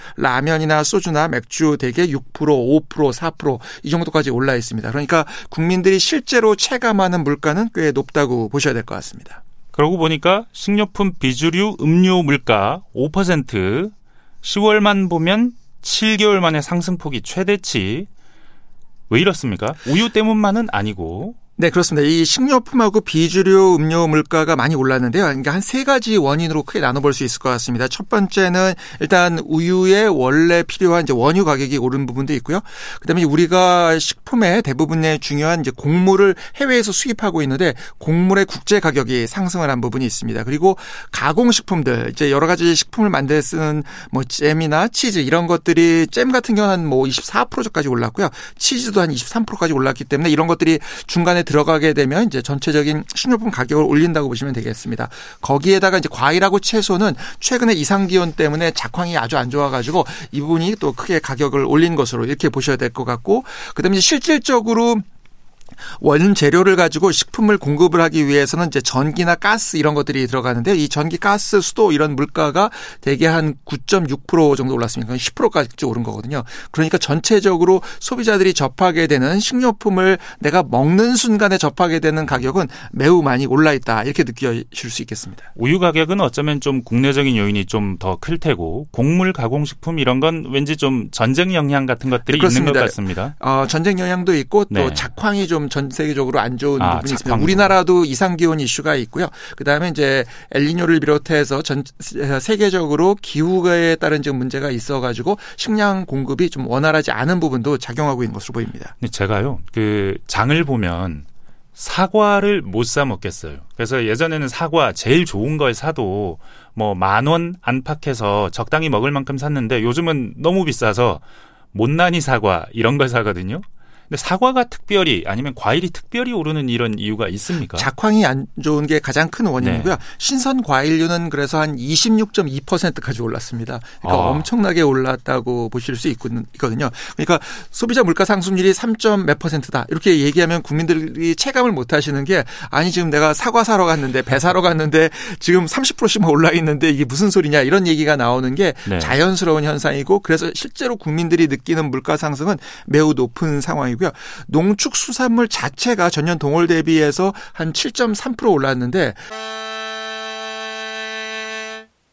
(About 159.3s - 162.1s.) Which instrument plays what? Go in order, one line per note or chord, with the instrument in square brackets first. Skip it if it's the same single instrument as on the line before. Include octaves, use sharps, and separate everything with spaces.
[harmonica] A3 E5 G5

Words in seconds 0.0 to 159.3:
라면 라면이나 소주나 맥주 대개 6%, 5%, 4%이 정도까지 올라 있습니다. 그러니까 국민들이 실제로 체감하는 물가는 꽤 높다고 보셔야 될 것 같습니다. 그러고 보니까 식료품 비주류 음료 물가 5% 10월만 보면 7개월 만에 상승폭이 최대치 왜 이렇습니까? 우유 때문만은 아니고 네, 그렇습니다. 이 식료품하고 비주류 음료 물가가 많이 올랐는데요. 그러니까 한 세 가지 원인으로 크게 나눠볼 수 있을 것 같습니다. 첫 번째는 일단 우유에 원래 필요한 이제 원유 가격이 오른 부분도 있고요. 그다음에 우리가 식품의 대부분의 중요한 이제 곡물을 해외에서 수입하고 있는데 곡물의 국제 가격이 상승을 한 부분이 있습니다. 그리고 가공식품들 이제 여러 가지 식품을 만들 쓰는 뭐 잼이나 치즈 이런 것들이 잼 같은 경우는 한 뭐 24%까지 올랐고요. 치즈도 한 23%까지 올랐기 때문에 이런 것들이 중간에 들어가게 되면 이제 전체적인 식료품 가격을 올린다고 보시면 되겠습니다. 거기에다가 이제 과일하고 채소는 최근에 이상 기온 때문에 작황이 아주 안 좋아가지고 이 부분이 또 크게 가격을 올린 것으로 이렇게 보셔야 될 것 같고 그다음에 실질적으로 원재료를 가지고 식품을 공급을 하기 위해서는 이제 전기나 가스 이런 것들이 들어가는데 이 전기, 가스, 수도 이런 물가가 대개 한 9.6% 정도 올랐습니다. 10%까지 오른 거거든요. 그러니까 전체적으로 소비자들이 접하게 되는 식료품을 내가 먹는 순간에 접하게 되는 가격은 매우 많이 올라 있다. 이렇게 느껴질 수 있겠습니다. 우유 가격은 어쩌면 좀 국내적인 요인이 좀 더 클 테고 곡물 가공식품 이런 건 왠지 좀 전쟁 영향 같은 것들이 그렇습니다. 있는 것 같습니다. 어, 전쟁 영향도 있고 또 네. 작황이 좀전 세계적으로 안 좋은 아, 부분이 있습니다. 우리나라도 이상 기온 이슈가 있고요. 그다음에 이제 엘니뇨를 비롯해서 전 세계적으로 기후에 따른 지금 문제가 있어 가지고 식량 공급이 좀 원활하지 않은 부분도 작용하고 있는 것으로 보입니다. 제가요. 그 장을 보면 사과를 못 사 먹겠어요. 그래서 예전에는 사과 제일 좋은 걸 사도 뭐 만 원 안팎해서 적당히 먹을 만큼 샀는데 요즘은 너무 비싸서 못난이 사과 이런 걸 사거든요. 근데 사과가 특별히 아니면 과일이 특별히 오르는 이런 이유가 있습니까? 작황이 안 좋은 게 가장 큰 원인이고요. 네. 신선 과일류는 그래서 한 26.2%까지 올랐습니다. 그러니까 아. 엄청나게 올랐다고 보실 수 있거든요. 그러니까 소비자 물가 상승률이 3. 몇 퍼센트다. 이렇게 얘기하면 국민들이 체감을 못 하시는 게 아니 지금 내가 사과 사러 갔는데 배 사러 갔는데 지금 30%씩만 올라 있는데 이게 무슨 소리냐 이런 얘기가 나오는 게 네. 자연스러운 현상이고 그래서 실제로 국민들이 느끼는 물가 상승은 매우 높은 상황이 고 거고요. 농축수산물 자체가 전년 동월 대비해서 한 7.3% 올랐는데